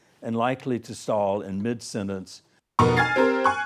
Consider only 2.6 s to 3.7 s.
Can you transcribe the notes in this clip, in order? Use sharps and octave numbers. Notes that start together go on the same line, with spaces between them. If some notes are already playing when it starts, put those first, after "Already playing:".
F1 B2 F#4 A#4 C#6
G#5 F6 G#6 A6 C7
C4 G4 A#4 C5
G#5 C#6 F#6